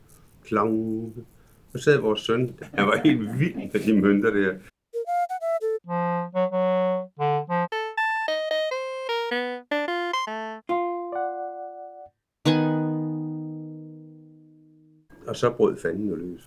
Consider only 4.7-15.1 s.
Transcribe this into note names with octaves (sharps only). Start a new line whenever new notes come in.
A#4
F5
F#5
E5
A4
F3
F#3
F#3
D3
F3
A4
A5
D#5
D#5
C5
A#4
B3
D4
F4
C6
A3
F4
D5 F#5
D#3 B3 F#5 G#5